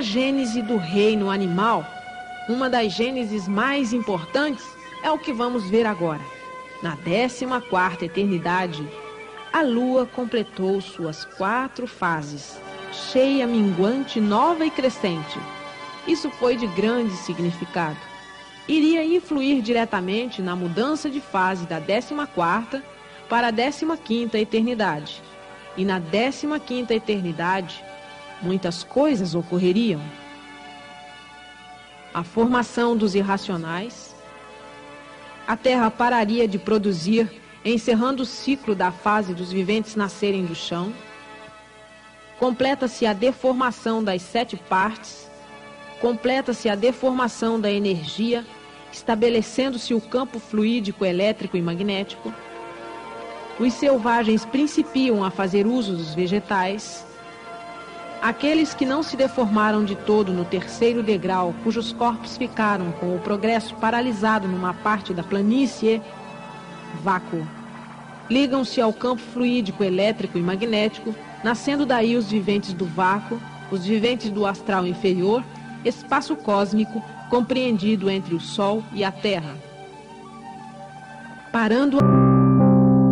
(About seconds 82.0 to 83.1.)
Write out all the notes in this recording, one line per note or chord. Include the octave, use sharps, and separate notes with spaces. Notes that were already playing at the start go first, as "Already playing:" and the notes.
Already playing: C3 G3 C4 D6
C3
G3 C4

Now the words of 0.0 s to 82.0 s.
gênese do reino animal, uma das gêneses mais importantes, é o que vamos ver agora. Na 14 quarta eternidade, a lua completou suas quatro fases, cheia, minguante, nova e crescente. Isso foi de grande significado. Iria influir diretamente na mudança de fase da 14 quarta para a 15 quinta eternidade. E na 15 quinta eternidade, muitas coisas ocorreriam. A formação dos irracionais, a Terra pararia de produzir, encerrando o ciclo da fase dos viventes nascerem do chão. Completa-se a deformação das sete partes, completa-se a deformação da energia, estabelecendo-se o campo fluídico elétrico e magnético. Os selvagens principiam a fazer uso dos vegetais. Aqueles que não se deformaram de todo no terceiro degrau, cujos corpos ficaram com o progresso paralisado numa parte da planície, vácuo. Ligam-se ao campo fluídico elétrico e magnético, nascendo daí os viventes do vácuo, os viventes do astral inferior, espaço cósmico compreendido entre o Sol e a Terra. Parando